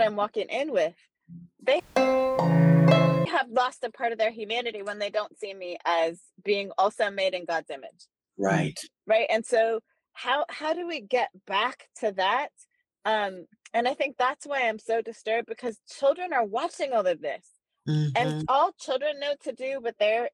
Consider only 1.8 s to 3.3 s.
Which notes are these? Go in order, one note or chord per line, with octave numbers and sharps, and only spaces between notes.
C4
C#3 E3 A#5
C5 E5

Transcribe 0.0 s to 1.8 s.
I'm walking in with they